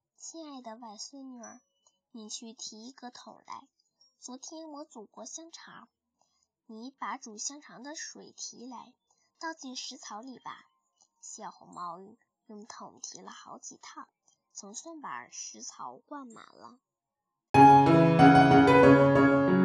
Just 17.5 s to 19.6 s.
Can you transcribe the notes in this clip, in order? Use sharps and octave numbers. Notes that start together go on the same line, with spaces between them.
C#3 G#5
E3
C#3 F#5
F#5
C#3 F#5
B4
C#3 C#5
C#3 C#5
F#3